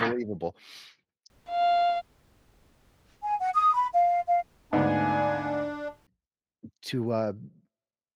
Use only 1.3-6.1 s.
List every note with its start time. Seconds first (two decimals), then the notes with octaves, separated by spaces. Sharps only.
1.50 F5
3.23 G#5
3.39 F#5
3.54 D#6
3.74 B5
3.93 F5
4.27 F5
4.73 D2 G#2 A3 B3 D4 F5 G#5